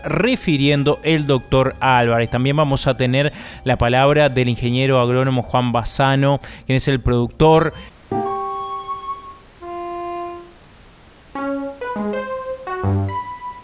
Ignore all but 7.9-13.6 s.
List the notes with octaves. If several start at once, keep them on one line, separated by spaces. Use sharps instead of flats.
A#3 G4
C#6
F4
C#4
B4
G#3
C5
F#4
G2
B5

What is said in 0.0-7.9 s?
refiriendo el doctor Álvarez. También vamos a tener la palabra del ingeniero agrónomo Juan Bazano, quien es el productor